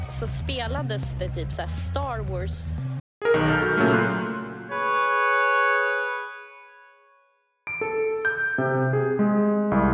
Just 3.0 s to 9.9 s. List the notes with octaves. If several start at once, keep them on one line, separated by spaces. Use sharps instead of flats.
G#4 A#4
B1 D#3
A4 F6 G6
F#4
A#2 C#3 F#3 A3 A#3
C6 F#6
G#4 B4 C#5
D7
A4
G6
C3
G#4
G#3
C2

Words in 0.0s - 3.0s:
så spelades det typ så Star Wars